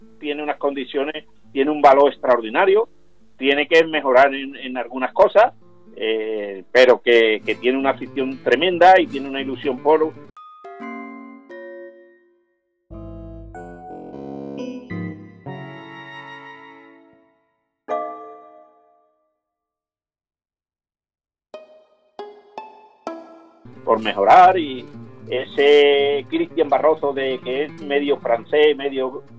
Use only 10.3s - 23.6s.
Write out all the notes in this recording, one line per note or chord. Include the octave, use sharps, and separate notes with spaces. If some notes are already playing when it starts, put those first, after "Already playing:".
D#6
G4 F5
A#3 C#4 C6 C7
F4 C#5 A#6
G#1 G#2 E3
F2 F#5
F1
C#2
B3 C4 B4
D#2 G#2 F3 B6
C#3 F#3 C#4 E4 A4 A#5
D#4 A4 D#5 F5 D6
D#5
G#4
A5
E4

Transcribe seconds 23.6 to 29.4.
por mejorar. Y ese Cristian Barroso, de que es medio francés, medio,